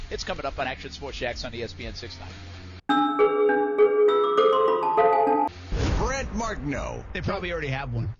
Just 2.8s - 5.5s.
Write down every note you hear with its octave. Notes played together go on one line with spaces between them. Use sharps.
D4 E6
G#4 B4
D4
G#4 B4
F4 E6
D6
A4 C5 D6
C6
F4 B5
A5
A4 C5 F5
G#5
D4 A5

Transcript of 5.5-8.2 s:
Brent Martineau. They probably already have one.